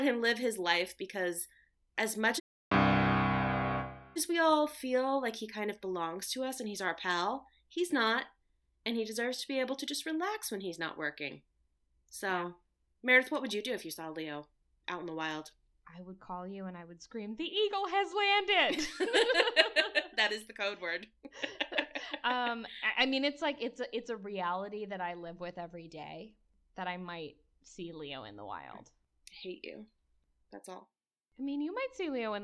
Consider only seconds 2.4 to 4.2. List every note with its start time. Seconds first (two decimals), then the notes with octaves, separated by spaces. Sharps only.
2.71 C2 G2